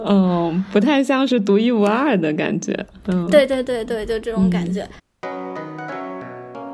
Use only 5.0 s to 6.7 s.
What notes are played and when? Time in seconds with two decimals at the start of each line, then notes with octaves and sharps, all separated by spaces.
5.23 F#3 C#4 B4 D#5
5.56 D#3 B4 D#5
5.79 F#5
5.88 F#3 C#4 C#5 E5
6.21 B2
6.55 A#3 C#4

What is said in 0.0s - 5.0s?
嗯，不太像是独一无二的感觉。嗯，对对对对，就这种感觉。